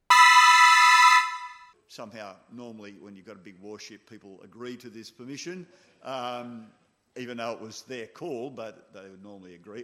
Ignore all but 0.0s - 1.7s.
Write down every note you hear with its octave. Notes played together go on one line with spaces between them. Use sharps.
B5 D#6 E6 A6 B6 C7